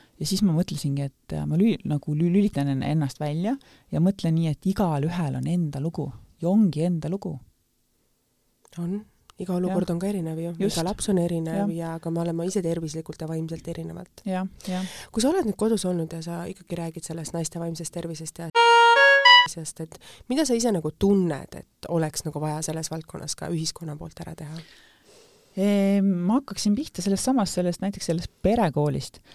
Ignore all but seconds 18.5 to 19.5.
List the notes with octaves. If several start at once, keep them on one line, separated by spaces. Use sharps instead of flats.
A#4
C#5
B5